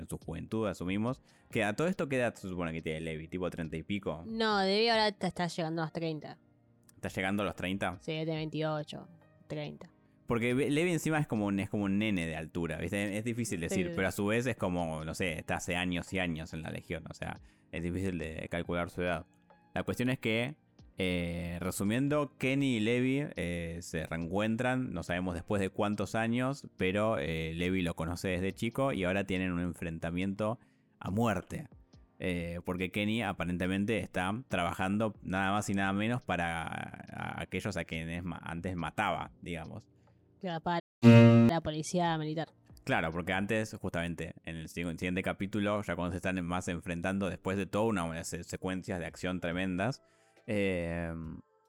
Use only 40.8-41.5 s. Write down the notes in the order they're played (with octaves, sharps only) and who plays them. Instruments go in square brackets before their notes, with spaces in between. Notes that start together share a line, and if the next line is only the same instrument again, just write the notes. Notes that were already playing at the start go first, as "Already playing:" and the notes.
[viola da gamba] A#2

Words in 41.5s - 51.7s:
la policía militar. Claro, porque antes, justamente, en el siguiente capítulo, ya cuando se están más enfrentando, después de toda una secuencias de acción tremendas, eh,